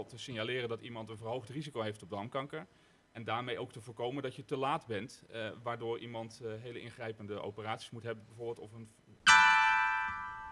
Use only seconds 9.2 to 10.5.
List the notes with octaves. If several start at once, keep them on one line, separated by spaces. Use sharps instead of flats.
A5 B5 D6 E6 F#6 G6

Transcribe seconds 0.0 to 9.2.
te signaleren dat iemand een verhoogd risico heeft op darmkanker. En daarmee ook te voorkomen dat je te laat bent, eh, waardoor iemand hele ingrijpende operaties moet hebben, bijvoorbeeld, of een,